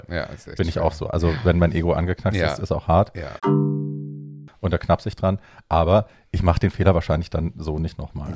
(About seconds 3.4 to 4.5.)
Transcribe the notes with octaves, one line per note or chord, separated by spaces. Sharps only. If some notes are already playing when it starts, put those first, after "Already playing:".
D3 G#3 D4 G4 A#5 D6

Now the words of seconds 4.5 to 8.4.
und da knapse ich dran. Aber ich mache den Fehler wahrscheinlich dann so nicht nochmal.